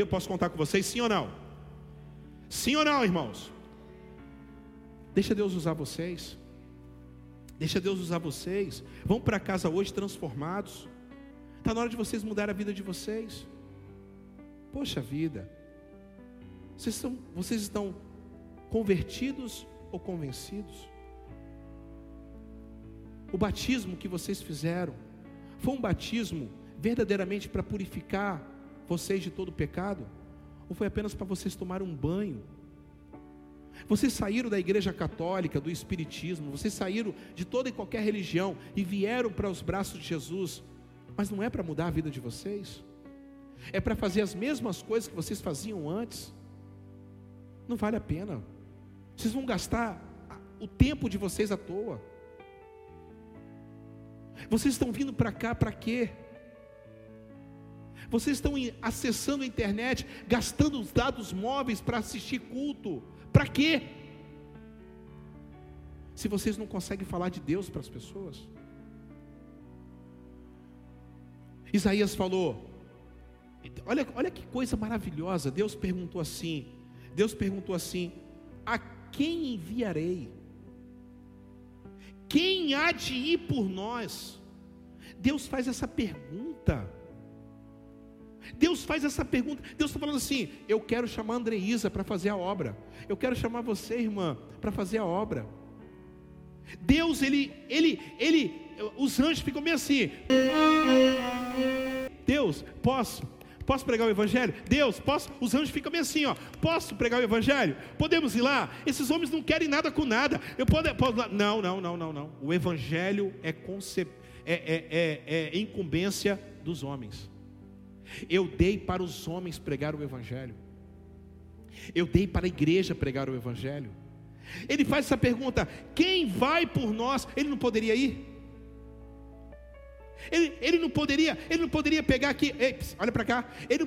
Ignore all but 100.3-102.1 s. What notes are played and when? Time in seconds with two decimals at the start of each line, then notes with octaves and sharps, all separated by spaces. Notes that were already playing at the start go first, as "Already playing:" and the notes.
Already playing: C4
100.53 D#4
100.86 C4
101.20 B3
101.54 C4